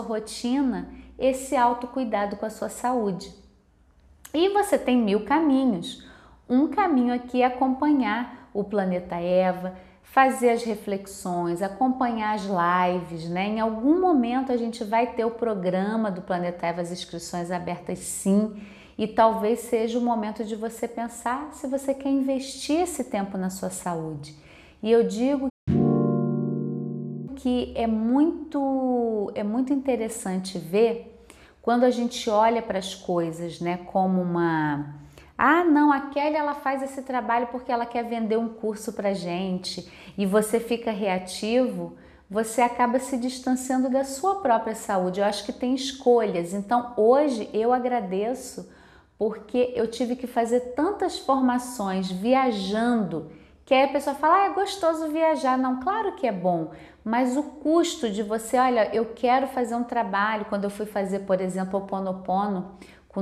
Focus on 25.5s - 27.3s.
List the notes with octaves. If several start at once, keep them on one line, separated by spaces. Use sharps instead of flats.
D3 G3 A#3 F4 F#4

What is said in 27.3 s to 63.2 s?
que é muito é muito interessante ver quando a gente olha para as coisas, né, como uma ah, não, a Kelly ela faz esse trabalho porque ela quer vender um curso para gente e você fica reativo, você acaba se distanciando da sua própria saúde. Eu acho que tem escolhas. Então, hoje eu agradeço porque eu tive que fazer tantas formações viajando que aí a pessoa fala, ah, é gostoso viajar. Não, claro que é bom, mas o custo de você, olha, eu quero fazer um trabalho. Quando eu fui fazer, por exemplo, o Ponopono com